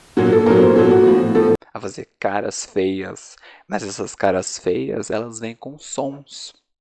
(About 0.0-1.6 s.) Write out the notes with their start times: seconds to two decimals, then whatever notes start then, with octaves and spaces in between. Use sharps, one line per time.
0.17 A#2 F#3 F#4
0.32 A4
0.46 A#2 F#3 A#4
0.61 C5
0.76 A#2 F#3 A4
0.91 F#4
1.05 A2 F3
1.35 A2 F3 A4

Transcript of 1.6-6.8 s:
a fazer caras feias, mas essas caras feias elas vêm com sons.